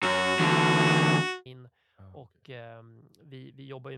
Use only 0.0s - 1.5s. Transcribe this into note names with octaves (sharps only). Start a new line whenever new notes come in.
F#2 F#4
E2 D3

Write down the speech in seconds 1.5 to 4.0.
in. Ah, och eh, vi, vi jobbar ju